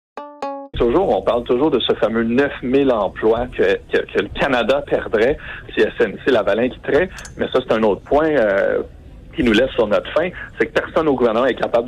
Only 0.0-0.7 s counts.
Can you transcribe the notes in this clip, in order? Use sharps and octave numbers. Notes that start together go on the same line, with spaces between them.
D4
C#4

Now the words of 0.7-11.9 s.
toujours. On parle toujours de ce fameux 9000 emplois que, que, que le Canada perdrait si SNC-Lavalin quitterait. Mais ça, c'est un autre point euh, qui nous laisse sur notre fin. C'est que personne au gouvernement est capable